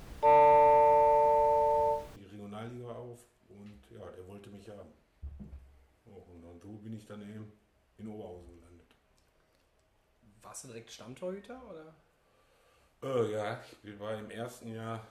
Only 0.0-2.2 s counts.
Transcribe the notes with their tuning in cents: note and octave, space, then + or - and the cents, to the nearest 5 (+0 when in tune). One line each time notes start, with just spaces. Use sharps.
A4 +35 D5 +0 A5 +25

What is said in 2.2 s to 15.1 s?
die Regionalliga auf und ja, der wollte mich haben. Und dann so bin ich dann eben in Oberhausen gelandet. Warst du direkt Stammtorhüter? Oder? Äh, ja, ich war im ersten Jahr,